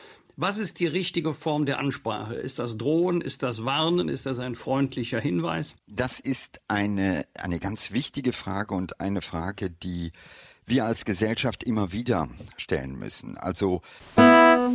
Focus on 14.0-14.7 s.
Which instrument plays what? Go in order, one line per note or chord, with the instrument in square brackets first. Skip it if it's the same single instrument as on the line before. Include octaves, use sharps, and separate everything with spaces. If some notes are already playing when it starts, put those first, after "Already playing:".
[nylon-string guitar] B3 [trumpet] E4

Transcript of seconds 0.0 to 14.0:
Was ist die richtige Form der Ansprache? Ist das Drohen? Ist das Warnen? Ist das ein freundlicher Hinweis? Das ist eine, eine ganz wichtige Frage und eine Frage, die wir als Gesellschaft immer wieder stellen müssen. Also